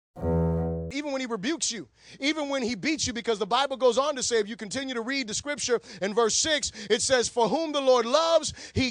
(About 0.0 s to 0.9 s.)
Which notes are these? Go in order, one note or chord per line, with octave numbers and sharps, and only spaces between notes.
E2